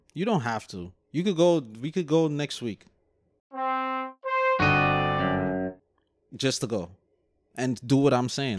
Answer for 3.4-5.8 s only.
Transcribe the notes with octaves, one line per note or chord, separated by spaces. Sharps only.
C4
C5
G1 D3 C4 F#4 D5 D#5 D6
F#2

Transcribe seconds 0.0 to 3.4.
You don't have to. You could go. We could go next week,